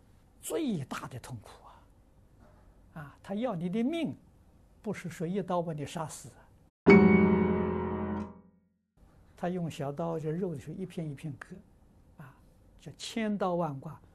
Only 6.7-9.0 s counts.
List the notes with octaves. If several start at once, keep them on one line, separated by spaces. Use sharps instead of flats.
F1 G#2 F#3 F#4 C#7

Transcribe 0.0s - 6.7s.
最大的痛苦啊！啊，他要你的命，不是说一刀把你杀死，